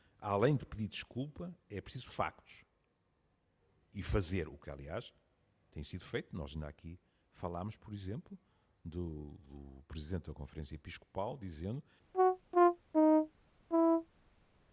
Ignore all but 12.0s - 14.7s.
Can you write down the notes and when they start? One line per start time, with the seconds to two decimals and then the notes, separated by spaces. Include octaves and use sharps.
12.17 F#4
12.55 F4
12.95 D#4
13.72 E4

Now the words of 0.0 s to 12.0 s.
além de pedir desculpa, é preciso factos. E fazer o que, aliás, tem sido feito. Nós ainda aqui falámos, por exemplo, do, do, Presidente da Conferência Episcopal dizendo